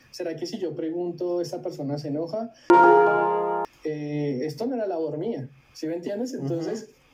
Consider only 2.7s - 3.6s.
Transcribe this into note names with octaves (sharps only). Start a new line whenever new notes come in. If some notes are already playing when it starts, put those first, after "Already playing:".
Already playing: F3 F4 A#4
G#4
G#3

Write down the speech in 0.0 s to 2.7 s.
¿Será que si yo pregunto, esa persona se enoja?